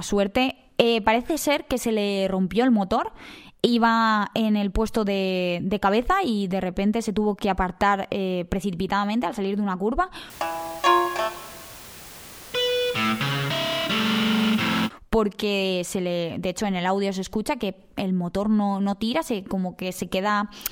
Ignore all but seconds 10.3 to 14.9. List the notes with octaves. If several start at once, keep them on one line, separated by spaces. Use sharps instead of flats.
E3
F4 A#4 C#5
C3 A3
B4
A2
C#3
D#4 E5
G3 A3
F2 A2